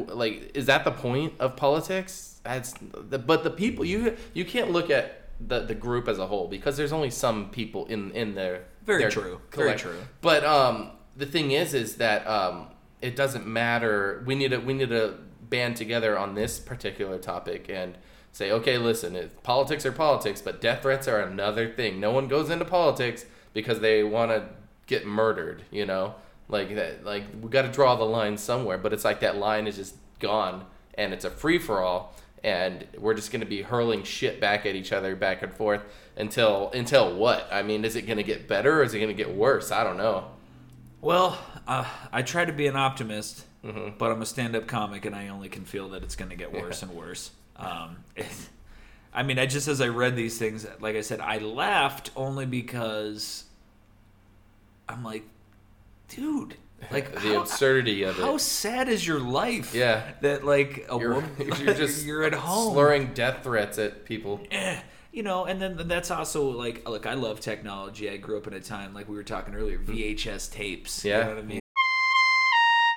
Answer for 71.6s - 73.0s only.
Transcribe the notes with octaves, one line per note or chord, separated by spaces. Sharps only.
C6
C6
A#5